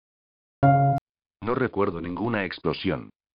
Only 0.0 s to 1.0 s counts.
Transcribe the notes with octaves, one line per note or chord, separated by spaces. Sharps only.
C#3 F5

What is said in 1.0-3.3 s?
No recuerdo ninguna explosión.